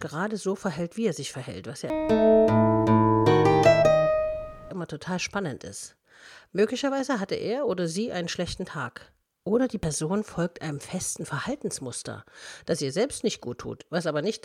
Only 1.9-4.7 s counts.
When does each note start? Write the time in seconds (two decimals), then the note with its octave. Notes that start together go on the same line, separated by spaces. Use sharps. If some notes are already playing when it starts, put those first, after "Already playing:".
Already playing: D#4
2.09 A3
2.48 A2
2.87 A2
3.26 D#3 F#4
3.45 G4
3.65 D#3 E5
3.85 D#5